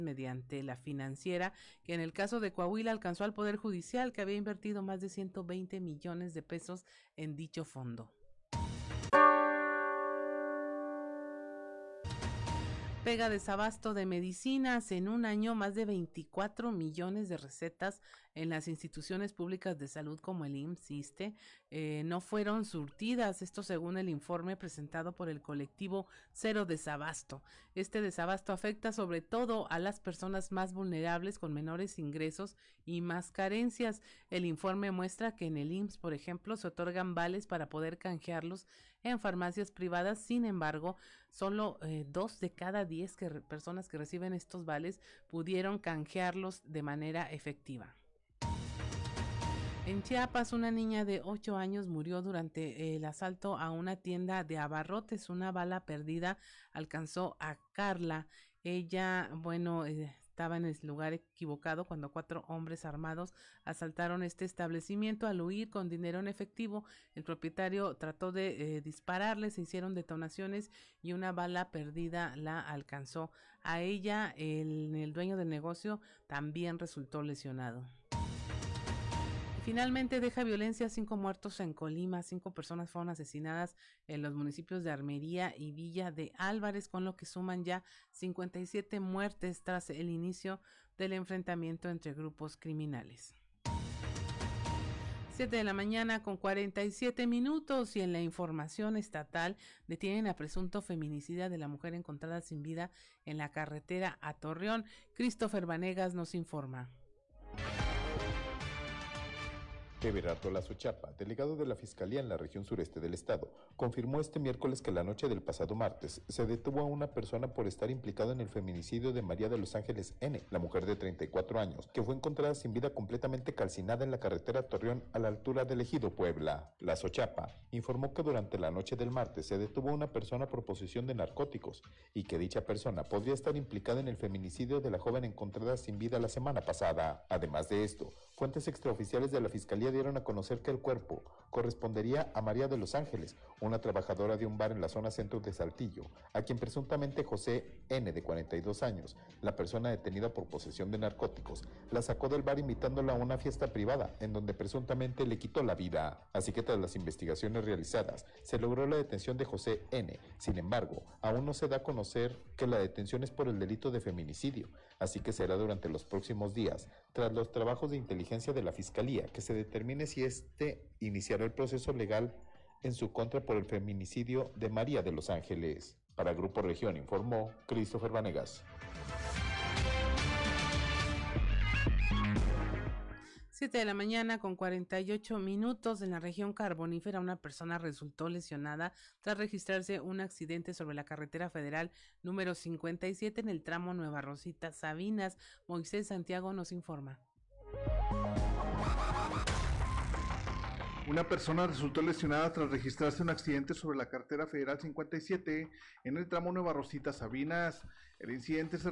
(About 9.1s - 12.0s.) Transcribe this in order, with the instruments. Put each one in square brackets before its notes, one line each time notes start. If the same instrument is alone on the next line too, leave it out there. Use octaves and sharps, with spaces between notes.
[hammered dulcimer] D4 G4 C#5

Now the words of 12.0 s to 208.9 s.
Pega desabasto de medicinas en un año más de 24 millones de recetas en las instituciones públicas de salud como el IMSS eh, no fueron surtidas, esto según el informe presentado por el colectivo Cero Desabasto. Este desabasto afecta sobre todo a las personas más vulnerables con menores ingresos y más carencias. El informe muestra que en el IMSS, por ejemplo, se otorgan vales para poder canjearlos en farmacias privadas. Sin embargo, solo eh, dos de cada diez personas que reciben estos vales pudieron canjearlos de manera efectiva. En Chiapas, una niña de 8 años murió durante el asalto a una tienda de abarrotes. Una bala perdida alcanzó a Carla. Ella, bueno, eh, estaba en el lugar equivocado cuando cuatro hombres armados asaltaron este establecimiento. Al huir con dinero en efectivo, el propietario trató de eh, dispararle, se hicieron detonaciones y una bala perdida la alcanzó. A ella, el, el dueño del negocio, también resultó lesionado. Finalmente deja violencia, cinco muertos en Colima, cinco personas fueron asesinadas en los municipios de Armería y Villa de Álvarez, con lo que suman ya 57 muertes tras el inicio del enfrentamiento entre grupos criminales. 7 de la mañana con 47 minutos y en la información estatal detienen a presunto feminicida de la mujer encontrada sin vida en la carretera a Torreón. Christopher Vanegas nos informa. Everardo Lazo Chapa, delegado de la Fiscalía en la región sureste del estado, confirmó este miércoles que la noche del pasado martes se detuvo a una persona por estar implicado en el feminicidio de María de los Ángeles N., la mujer de 34 años, que fue encontrada sin vida completamente calcinada en la carretera Torreón a la altura del ejido Puebla. Lazo Chapa informó que durante la noche del martes se detuvo a una persona por posesión de narcóticos y que dicha persona podría estar implicada en el feminicidio de la joven encontrada sin vida la semana pasada. Además de esto, fuentes extraoficiales de la Fiscalía dieron a conocer que el cuerpo correspondería a María de los Ángeles, una trabajadora de un bar en la zona centro de Saltillo, a quien presuntamente José N, de 42 años, la persona detenida por posesión de narcóticos, la sacó del bar invitándola a una fiesta privada, en donde presuntamente le quitó la vida. Así que tras las investigaciones realizadas, se logró la detención de José N. Sin embargo, aún no se da a conocer que la detención es por el delito de feminicidio, así que será durante los próximos días, tras los trabajos de inteligencia de la Fiscalía, que se determine si éste iniciará el proceso legal en su contra por el feminicidio de María de los Ángeles. Para Grupo Región informó Christopher Vanegas. 7 de la mañana con 48 minutos en la región carbonífera una persona resultó lesionada tras registrarse un accidente sobre la carretera federal número 57 en el tramo Nueva Rosita Sabinas. Moisés Santiago nos informa. Una persona resultó lesionada tras registrarse un accidente sobre la carretera federal 57 en el tramo Nueva Rosita Sabinas. El incidente se